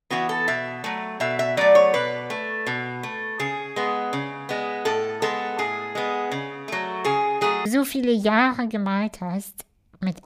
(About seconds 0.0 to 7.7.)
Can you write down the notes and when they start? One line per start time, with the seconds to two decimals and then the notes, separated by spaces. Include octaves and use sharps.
0.10 E3 B3 F#4
0.29 A4
0.48 B2 E5
0.84 F#3 A3
1.20 B2 E5
1.39 E5
1.57 F#3 A3 D5
1.75 C#5
1.94 B2 B4
2.30 A3
2.67 B2
3.03 A3
3.39 C#3 G#4
3.76 G#3 B3
4.13 C#3
4.49 G#3 B3
4.85 A2 A4
5.22 G#3 B3 A4
5.59 A2 G#4
5.95 G#3 B3
6.32 C#3
6.68 F#3 A3
7.04 C#3 G#4
7.41 F#3 A3 G#4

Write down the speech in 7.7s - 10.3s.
so viele Jahre gemalt hast, mit